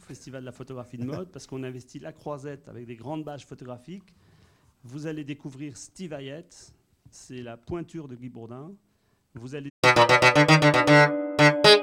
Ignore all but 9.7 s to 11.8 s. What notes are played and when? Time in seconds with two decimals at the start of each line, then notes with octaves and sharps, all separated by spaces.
9.84 B2
9.96 A#2
10.09 B2
10.22 B2
10.35 D3
10.48 D#3
10.62 D3
10.74 B2
10.87 D3
11.39 D3
11.64 G#3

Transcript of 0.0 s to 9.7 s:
Festival de la photographie de mode, parce qu'on investit la croisette avec des grandes bâches photographiques. Vous allez découvrir Steve Hayet, c'est la pointure de Guy Bourdin. Vous allez